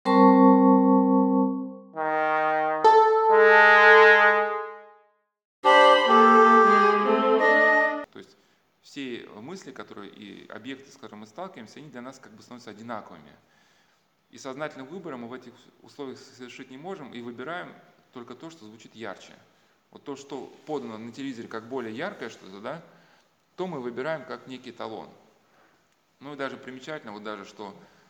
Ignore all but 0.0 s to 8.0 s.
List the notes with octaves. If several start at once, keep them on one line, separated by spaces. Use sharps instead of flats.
G3 C4 A#4 C5 A5 C#6
D#3
A4
G#3
D4 G4 C5 B5
A#3 G4 A4
G#3 G#4
A3 C4
D4 D#5